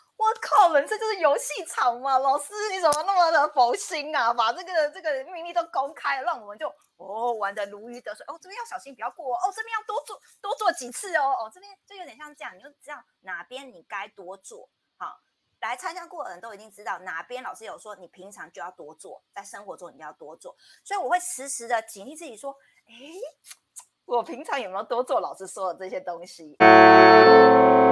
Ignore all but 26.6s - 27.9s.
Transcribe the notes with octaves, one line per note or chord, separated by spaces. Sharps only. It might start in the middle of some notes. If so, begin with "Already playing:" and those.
Already playing: A2 F#3 A3 A4
A2 F#3 A3 C4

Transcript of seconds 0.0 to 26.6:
我靠，人生就是游戏场嘛！老师，你怎么那么的佛心啊？把这个这个秘密都公开了，让我们就哦玩的如鱼得水。哦，这边要小心，不要过哦。这边要多做多做几次哦。哦，这边就有点像这样，你就知道哪边你该多做。好，来参加过的人都已经知道哪边老师有说，你平常就要多做，在生活中你要多做。所以我会时时的警惕自己说，哎，我平常有没有多做老师说的这些东西？